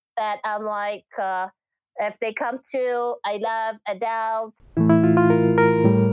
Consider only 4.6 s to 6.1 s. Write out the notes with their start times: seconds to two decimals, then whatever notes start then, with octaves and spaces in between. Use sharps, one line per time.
4.77 A2 E3 A3 E4
4.90 E4
5.04 F4
5.17 F4
5.30 A#4
5.58 A#4
5.84 A2 G3